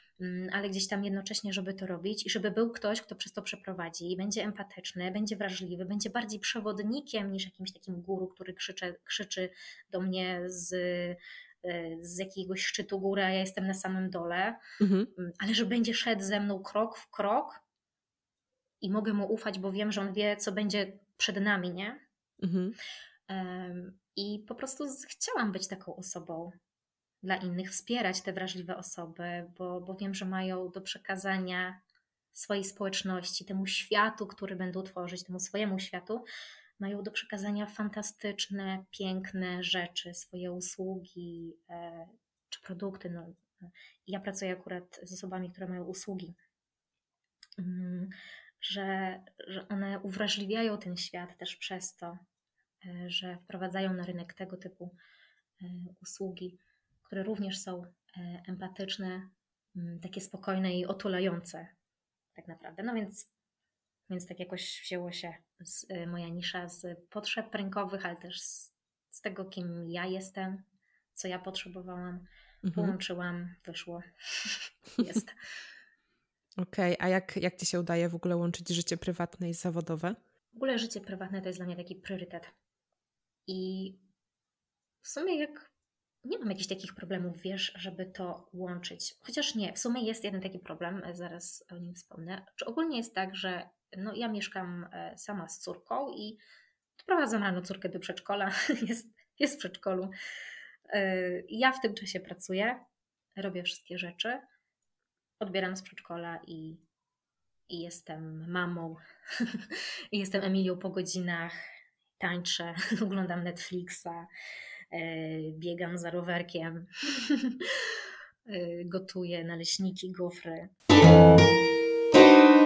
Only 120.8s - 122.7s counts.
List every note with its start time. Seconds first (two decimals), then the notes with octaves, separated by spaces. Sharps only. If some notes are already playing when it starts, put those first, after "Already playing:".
120.89 D4 D#4 G#4 A4 B4
121.02 F2 E3
121.38 A#4
122.14 D4 D#4 F#4 B4 C5 D#5